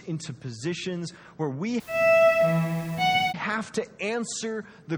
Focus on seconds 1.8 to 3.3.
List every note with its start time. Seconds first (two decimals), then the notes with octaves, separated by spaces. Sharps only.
1.90 E5
2.44 E3
2.99 F#5